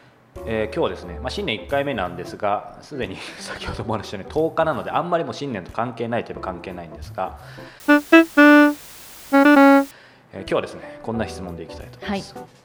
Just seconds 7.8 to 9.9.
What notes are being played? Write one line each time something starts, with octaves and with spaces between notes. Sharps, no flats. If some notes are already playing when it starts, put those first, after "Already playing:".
D4
E4
D4
C#4
D4
C#4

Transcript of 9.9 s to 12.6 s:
えー今日はですねこんな質問でいきたいと思います、えー